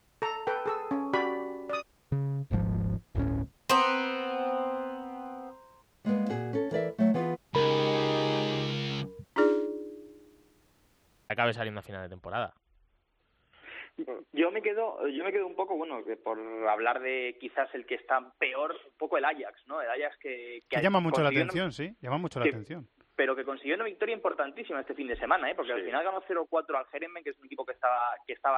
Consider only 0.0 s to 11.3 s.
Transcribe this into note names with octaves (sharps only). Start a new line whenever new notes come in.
A4 A#5
A4 B4 G5
G#4 A4 E6
C#4
F#4 G4 D5 B5
D5 D#6
C#3
D#1 G#1 G#2 F3
G1 D2 A2 C#4
B3 C4 C5 A#5
G3 G#3 A#3 B3
A#2 F#4 G#4
C#4 A4
E3 A#4 D5 E5
F#3 A3
E3 B3 F4 G#4
C#2 D#4 G4 G#4 A#4 B5
D4 D#4 F4 G#4 D5